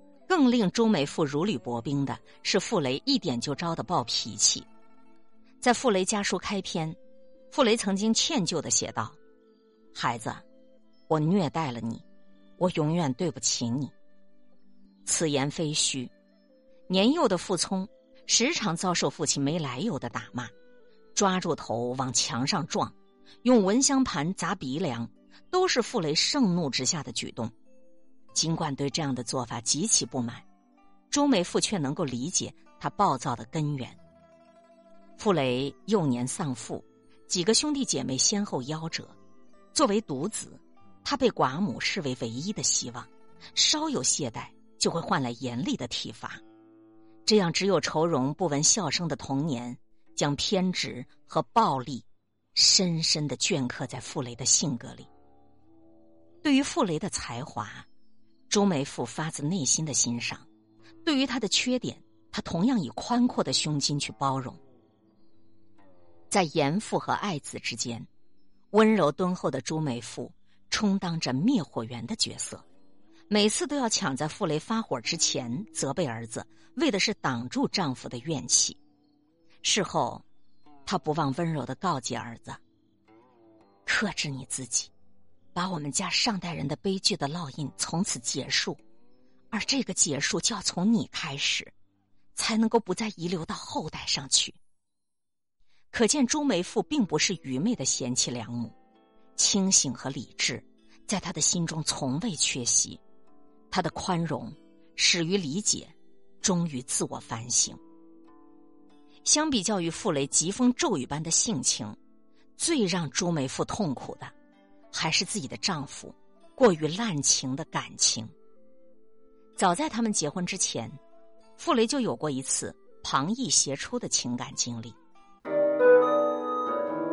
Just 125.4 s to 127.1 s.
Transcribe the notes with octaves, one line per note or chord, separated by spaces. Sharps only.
C3 D#3 D5
B3 G#4 A4 B4
D5 D#6
A#2 C#5
D#3 E3